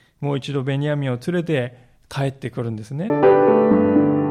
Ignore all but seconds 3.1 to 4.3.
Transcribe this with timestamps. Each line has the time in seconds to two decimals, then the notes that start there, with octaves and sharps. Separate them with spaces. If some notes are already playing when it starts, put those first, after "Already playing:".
Already playing: D3 A4 D5
3.23 D4 G4 B4
3.48 A3
3.71 G2
3.96 D3